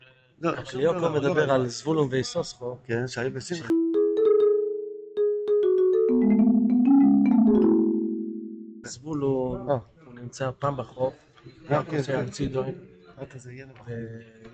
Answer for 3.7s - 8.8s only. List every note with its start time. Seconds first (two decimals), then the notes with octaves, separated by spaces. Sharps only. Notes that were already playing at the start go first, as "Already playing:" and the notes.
Already playing: E4
3.94 G#4
4.17 A4
4.25 G#4
4.40 G#4
5.17 G#4
5.48 G#4
5.63 F#4
5.78 F#4
5.93 A4
6.09 B3
6.22 G#3
6.30 A3
6.39 B3
6.70 B3
6.85 C#4
7.01 G#3
7.25 B3
7.31 A3
7.47 G#4
7.55 F#4
7.62 E4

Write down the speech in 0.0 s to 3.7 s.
לא, קליוקו דבר, לא מדבר. על זבולון ואיסוסחו. כן, שהיו בשמחה.